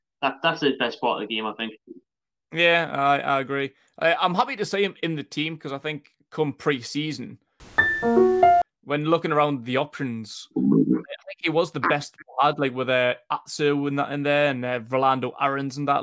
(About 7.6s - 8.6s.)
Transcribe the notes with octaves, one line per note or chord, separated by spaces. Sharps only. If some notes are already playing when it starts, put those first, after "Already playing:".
A6
A#3
F#4
F5